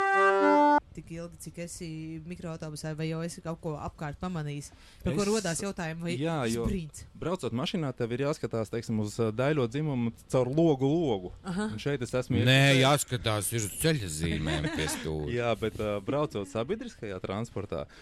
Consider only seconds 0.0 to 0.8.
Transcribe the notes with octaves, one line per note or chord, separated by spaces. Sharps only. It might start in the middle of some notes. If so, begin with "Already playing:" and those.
Already playing: G4
G3
D4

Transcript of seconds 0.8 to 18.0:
tik ilgi, cik esi mikroautobusā, vai jau esi kaut ko apkārt pamanījis, par ko Es- rodās jautājumi, vai Jā, jo- sprīts. Braucot mašīnā, tev ir jāskatās teiksim, uz daļo dzimumu caur logu logu. Aha. Un šeit es esmu. Nē, jāskatās, ir uz ceļa zīmēm pie stūra. Jā, bet uh, braucot sabiedriskajā transportā,